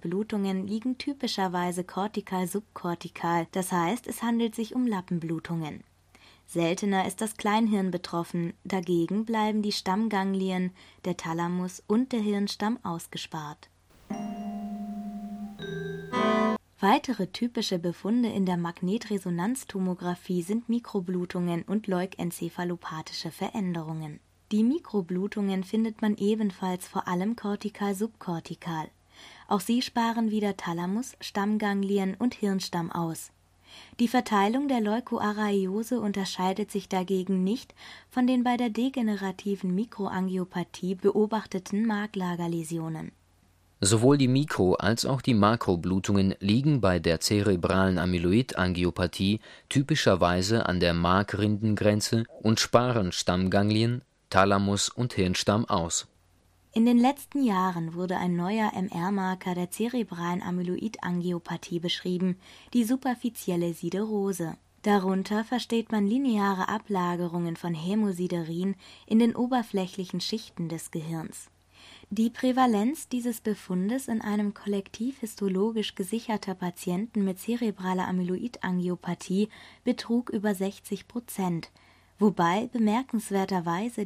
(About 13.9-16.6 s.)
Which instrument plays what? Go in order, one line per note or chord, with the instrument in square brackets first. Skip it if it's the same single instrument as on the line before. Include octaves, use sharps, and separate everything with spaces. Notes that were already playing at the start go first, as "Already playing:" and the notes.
[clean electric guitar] G3 G#3 A#3 [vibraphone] F5 G5
[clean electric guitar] E2 [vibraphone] G4 G#4
[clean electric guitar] A2 E4 [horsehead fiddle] G3 A3 [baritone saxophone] B3 [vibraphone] E5 C6